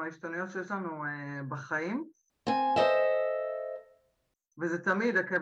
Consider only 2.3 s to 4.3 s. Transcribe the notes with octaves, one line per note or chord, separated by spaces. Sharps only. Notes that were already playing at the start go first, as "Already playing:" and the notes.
C4 G#5
A4 C5 D#5 E5